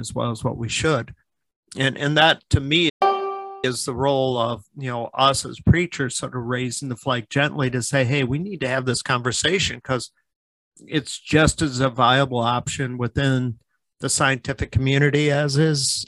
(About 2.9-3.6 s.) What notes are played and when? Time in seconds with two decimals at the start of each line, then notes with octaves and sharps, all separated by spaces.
3.02 G4